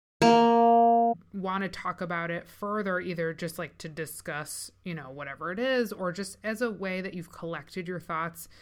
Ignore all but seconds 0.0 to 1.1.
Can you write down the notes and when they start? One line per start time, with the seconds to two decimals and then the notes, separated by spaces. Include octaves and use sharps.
0.22 A#3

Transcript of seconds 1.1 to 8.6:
want to talk about it further, either just like to discuss, you know, whatever it is, or just as a way that you've collected your thoughts,